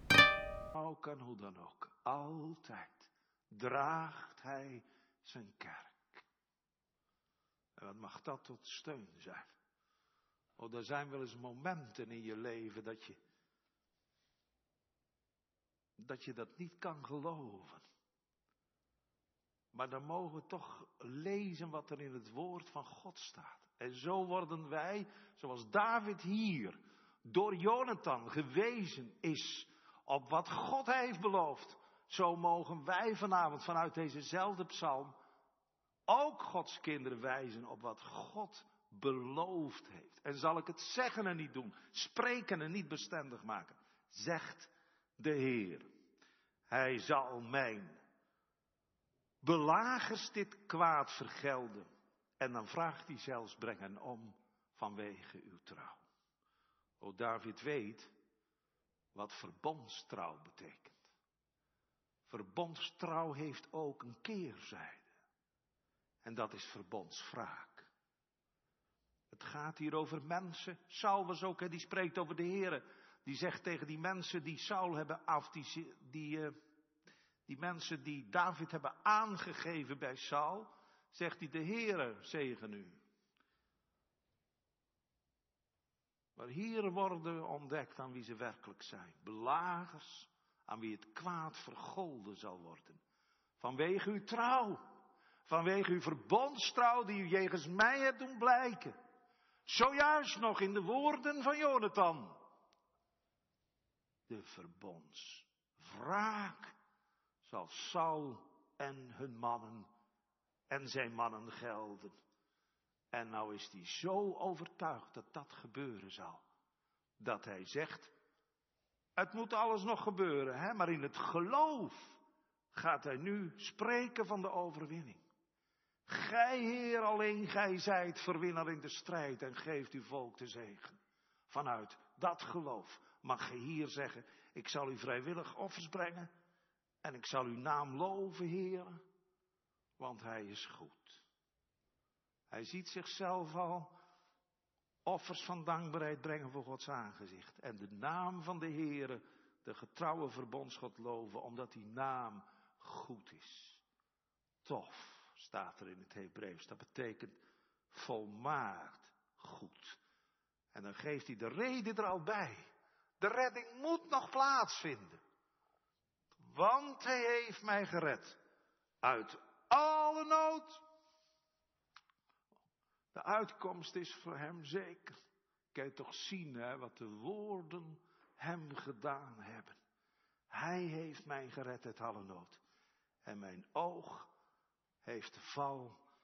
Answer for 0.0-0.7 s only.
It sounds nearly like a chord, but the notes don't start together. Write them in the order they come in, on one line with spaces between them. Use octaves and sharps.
G5 D#5 D5